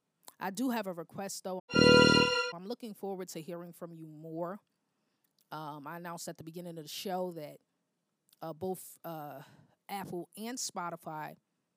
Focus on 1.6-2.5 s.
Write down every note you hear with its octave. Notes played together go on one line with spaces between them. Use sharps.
D#1 B4 F6